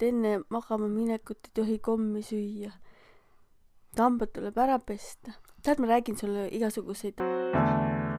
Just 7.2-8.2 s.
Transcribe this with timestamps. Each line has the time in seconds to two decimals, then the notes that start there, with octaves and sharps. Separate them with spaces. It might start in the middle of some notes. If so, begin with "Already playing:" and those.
Already playing: F#3 C4 F#4 C5
7.53 E2 D3 A3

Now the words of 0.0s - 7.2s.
enne magama minekut ei tohi kommi süüa? hambad tuleb ära pesta. tead, ma räägin sulle igasuguseid